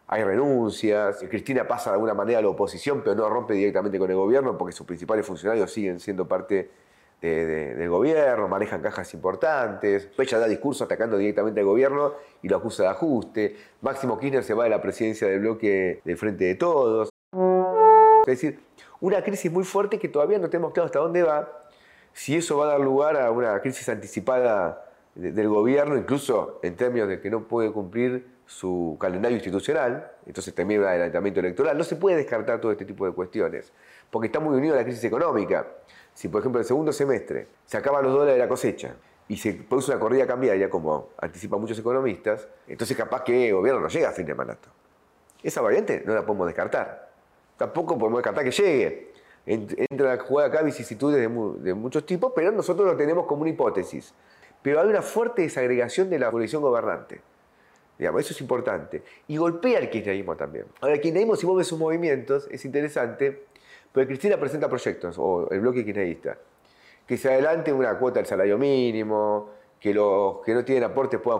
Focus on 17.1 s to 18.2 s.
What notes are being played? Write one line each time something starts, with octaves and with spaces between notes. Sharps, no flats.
F#3
A4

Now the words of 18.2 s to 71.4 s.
es decir, una crisis muy fuerte que todavía no tenemos claro hasta dónde va, si eso va a dar lugar a una crisis anticipada del gobierno, incluso en términos de que no puede cumplir su calendario institucional, entonces también un adelantamiento electoral, no se puede descartar todo este tipo de cuestiones, porque está muy unido a la crisis económica. Si, por ejemplo, el segundo semestre se acaban los dólares de la cosecha y se produce una corrida cambiaria, como anticipan muchos economistas, entonces capaz que el gobierno no llega a fin de mandato. Esa variante no la podemos descartar. Tampoco podemos descartar que llegue. Entra a jugar acá vicisitudes de, muchos tipos, pero nosotros lo tenemos como una hipótesis. Pero hay una fuerte desagregación de la coalición gobernante. Digamos, eso es importante. Y golpea al kirchnerismo también. Ahora, el kirchnerismo, si vos sus movimientos, es interesante, porque Cristina presenta proyectos, o el bloque kirchnerista, que se adelante una cuota del salario mínimo, que los que no tienen aportes puedan